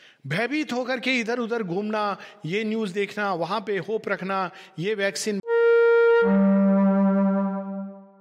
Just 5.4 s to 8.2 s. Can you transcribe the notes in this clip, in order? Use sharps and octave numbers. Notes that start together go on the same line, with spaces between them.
A#4
G3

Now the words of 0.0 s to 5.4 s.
भयभीत होकर के इधर उधर घूमना, ये न्यूज़ देखना, वहाँ पे होप रखना, ये वैक्सीन